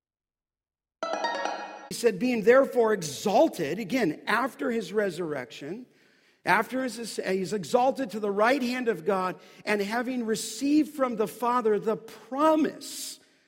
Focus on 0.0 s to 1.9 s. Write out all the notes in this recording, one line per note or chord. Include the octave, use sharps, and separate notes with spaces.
E5
G#5
A#5
C#5
G#5